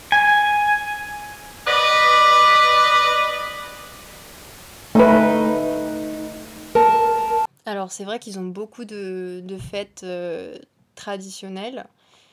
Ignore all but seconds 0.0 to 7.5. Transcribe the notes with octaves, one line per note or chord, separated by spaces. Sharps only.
G#5
B4 D5 D#5
A3 D#4 B4
A#4 A5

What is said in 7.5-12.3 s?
Alors c'est vrai qu'ils ont beaucoup de, fêtes traditionnelles.